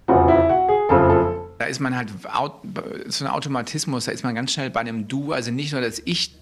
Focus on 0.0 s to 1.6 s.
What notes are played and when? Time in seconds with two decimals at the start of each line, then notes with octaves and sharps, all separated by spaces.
0.08 F1 E2 C#3 F3 F#4
0.28 E4
0.49 F#4
0.69 G#4
0.89 F#1 F2 C#3 F3 A4
1.10 A4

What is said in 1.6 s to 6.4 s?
da ist man halt so ein Automatismus, da ist man ganz schnell bei einem Du, also nicht nur, dass ich